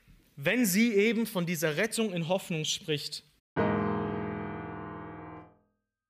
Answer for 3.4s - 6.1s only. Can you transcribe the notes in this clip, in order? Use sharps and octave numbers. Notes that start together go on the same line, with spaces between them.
E1 G#2 G#3 A#3 D#5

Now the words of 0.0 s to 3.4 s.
wenn sie eben von dieser Rettung in Hoffnung spricht?